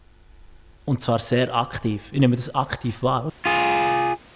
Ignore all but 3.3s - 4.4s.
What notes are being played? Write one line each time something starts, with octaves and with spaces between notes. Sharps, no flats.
F4 G#4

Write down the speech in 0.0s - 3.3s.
Und zwar sehr aktiv. Ich nehme das aktiv wahr.